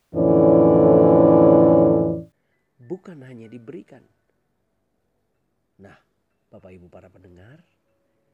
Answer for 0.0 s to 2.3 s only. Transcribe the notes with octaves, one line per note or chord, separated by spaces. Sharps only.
F2 A2 D3 E3 C#4 D5